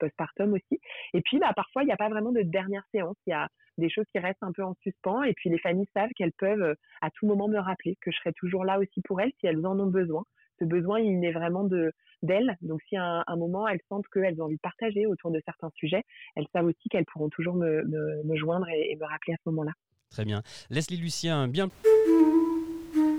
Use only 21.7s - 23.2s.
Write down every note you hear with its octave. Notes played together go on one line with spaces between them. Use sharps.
A4
E4
D#4
E4
D#4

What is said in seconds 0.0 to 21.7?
postpartum aussi. Et puis bah parfois il n'y a pas vraiment de dernière séance, il y a des choses qui restent un peu en suspens. Et puis les familles savent qu'elles peuvent euh, à tout moment me rappeler que je serai toujours là aussi pour elles si elles en ont besoin. Ce besoin, il est vraiment de d'elles. Donc si à un, moment elles sentent qu'elles ont envie de partager autour de certains sujets, elles savent aussi qu'elles pourront toujours me, me, me joindre et me rappeler à ce moment-là. Très bien. Leslie Lucien, bien